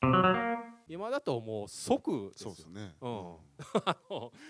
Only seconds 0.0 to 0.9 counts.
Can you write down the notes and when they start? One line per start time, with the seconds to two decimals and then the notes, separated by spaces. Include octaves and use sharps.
0.03 C3
0.13 F#3
0.24 F#3
0.34 A#3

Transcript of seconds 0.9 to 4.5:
今だともう即ですよ。そうですね。うん、あの